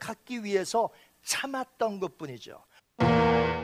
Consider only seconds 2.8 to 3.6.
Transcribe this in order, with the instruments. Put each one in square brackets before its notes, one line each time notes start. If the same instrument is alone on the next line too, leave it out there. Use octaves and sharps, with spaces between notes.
[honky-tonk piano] E2 A#2 [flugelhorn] A#3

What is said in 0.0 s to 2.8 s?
갖기 위해서 참았던 것 뿐이죠.